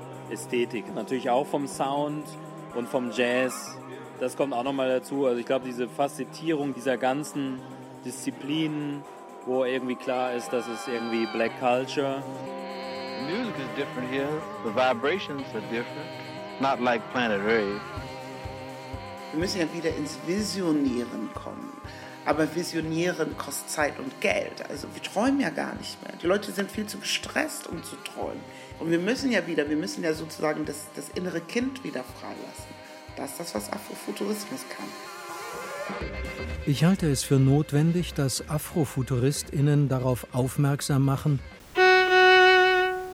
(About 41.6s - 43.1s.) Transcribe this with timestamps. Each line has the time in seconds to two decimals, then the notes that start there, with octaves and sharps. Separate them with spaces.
41.77 F#4
42.09 F#4